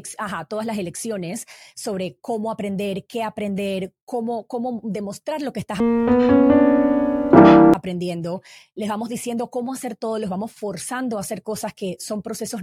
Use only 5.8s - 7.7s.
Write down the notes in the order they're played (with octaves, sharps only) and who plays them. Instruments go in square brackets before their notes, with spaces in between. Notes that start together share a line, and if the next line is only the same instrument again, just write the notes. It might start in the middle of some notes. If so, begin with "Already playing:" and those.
Already playing: [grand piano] A#3
B3
C#4
D4
[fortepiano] E3 G3 A#3 D4 [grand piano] E4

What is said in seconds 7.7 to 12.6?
aprendiendo. Les vamos diciendo cómo hacer todo, les vamos forzando a hacer cosas que son procesos